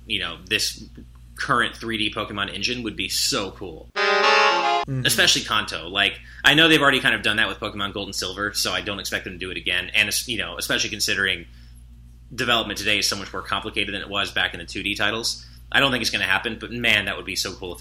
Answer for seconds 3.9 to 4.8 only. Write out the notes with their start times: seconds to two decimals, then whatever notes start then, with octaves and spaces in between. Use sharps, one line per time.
3.97 G3 G#3
4.23 G#3 A3 C#4
4.50 F3
4.63 F4 G#4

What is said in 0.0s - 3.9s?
you know, this current 3D Pokemon engine would be so cool.